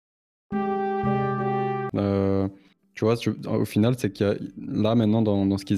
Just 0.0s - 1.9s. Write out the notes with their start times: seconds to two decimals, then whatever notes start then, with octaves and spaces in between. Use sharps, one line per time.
0.52 G#3 C4 G4
1.03 C3 G#3 G4 D5
1.38 F#4 G4 D5